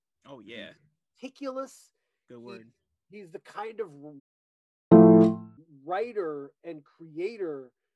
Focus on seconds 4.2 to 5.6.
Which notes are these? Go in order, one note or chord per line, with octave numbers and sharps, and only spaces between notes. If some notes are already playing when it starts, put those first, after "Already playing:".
A2 F3 A3